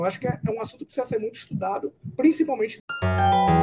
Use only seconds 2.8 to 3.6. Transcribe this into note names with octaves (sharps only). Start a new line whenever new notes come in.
F6
F#2
G5
B4
E2